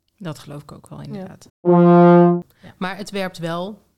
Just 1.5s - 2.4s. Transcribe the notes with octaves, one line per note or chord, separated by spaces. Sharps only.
F3